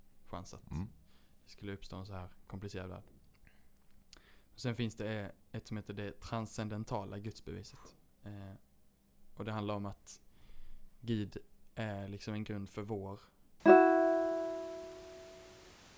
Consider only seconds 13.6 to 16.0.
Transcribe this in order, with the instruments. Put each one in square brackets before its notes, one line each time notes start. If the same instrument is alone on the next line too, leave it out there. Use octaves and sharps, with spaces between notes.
[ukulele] E4 F#4 E5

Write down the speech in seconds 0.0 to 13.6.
chans att Mm. det skulle uppstå en så här komplicerad värld. Sen finns det ett som heter det transcendentala gudsbeviset. Eh, och det handlar om att Gud är liksom en grund för vår,